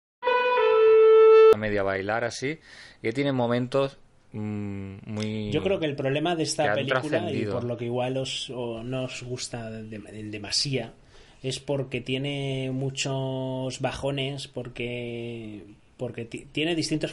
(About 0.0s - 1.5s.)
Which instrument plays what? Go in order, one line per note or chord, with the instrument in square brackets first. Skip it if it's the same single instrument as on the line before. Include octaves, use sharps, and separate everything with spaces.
[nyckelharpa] B4
A4